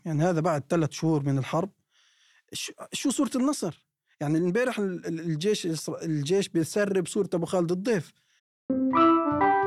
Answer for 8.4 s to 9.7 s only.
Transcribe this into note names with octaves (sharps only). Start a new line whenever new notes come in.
C4
E4 B5 D6 E6
D4
G4 G5 B5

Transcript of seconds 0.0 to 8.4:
يعني هذا بعد ثلاث شهور من الحرب. شو صورة النصر؟ يعني إمبارح الجيش الجيش بيسرب صورة أبو خالد الضيف.